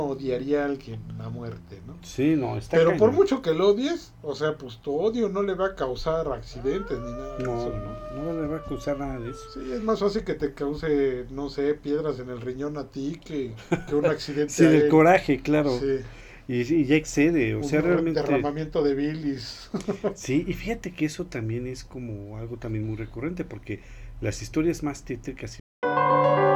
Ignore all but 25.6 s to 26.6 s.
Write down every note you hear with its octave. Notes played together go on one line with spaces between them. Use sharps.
D3 B4
C5
D3 C5
C#5
D4 G4